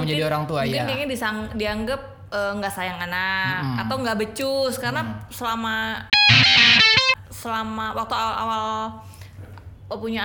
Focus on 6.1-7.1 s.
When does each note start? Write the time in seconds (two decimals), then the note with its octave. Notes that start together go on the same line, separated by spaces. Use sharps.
6.14 G#5
6.30 A#2 C4
6.43 F5 G5
6.57 A#3 B3
6.80 A4
6.97 C5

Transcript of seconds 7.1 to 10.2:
selama waktu awal-awal punya